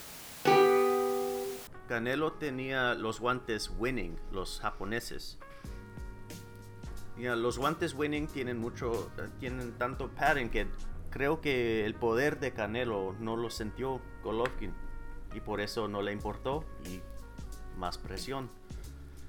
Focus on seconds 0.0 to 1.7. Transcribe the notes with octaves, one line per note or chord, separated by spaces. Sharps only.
B3 G4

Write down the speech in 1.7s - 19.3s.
Canelo tenía los guantes winning, los japoneses. Ya, los guantes winning tienen mucho, tienen tanto padding que creo que el poder de Canelo no lo sintió Golovkin y por eso no le importó y más presión.